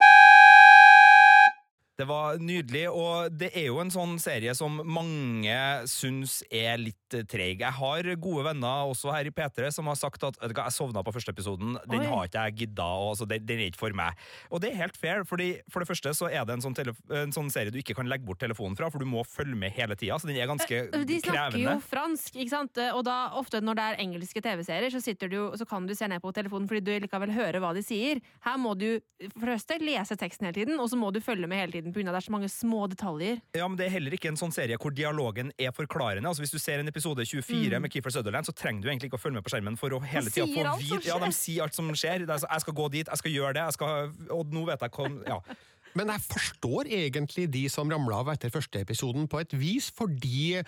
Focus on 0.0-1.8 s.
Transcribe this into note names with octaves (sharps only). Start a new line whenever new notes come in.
G5 G#5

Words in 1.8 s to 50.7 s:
Det var nydelig, og det er jo en sånn serie som mange syns er litt eh, treig. Jeg har gode venner også her i P3 som har sagt at jeg sovna på første episoden, den Oi. har ikke jeg gidda, og, altså, den, den er ikke for meg. Og det er helt fair, fordi for det første så er det en sånn, en sånn serie du ikke kan legge bort telefonen fra, for du må følge med hele tida, så den er ganske krevende. De snakker krevende. jo fransk, ikke sant? Og da ofte når det er engelske TV-serier, så, sitter du, jo- så kan du se ned på telefonen fordi du likevel hører hva de sier. Her må du for første lese teksten hele tiden, og så må du følge med hele tiden pga. det er så mange små detaljer. Ja, men Det er heller ikke en sånn serie hvor dialogen er forklarende. Altså Hvis du ser en episode 24 med Keefer Sutherland, så trenger du egentlig ikke å følge med på skjermen for å hele tida få vite Ja, de sier alt som skjer. Det er så, jeg skal gå dit, jeg skal gjøre det, jeg skal, og nå vet jeg hva Ja. Men jeg forstår egentlig de som ramla av etter første episoden på et vis, fordi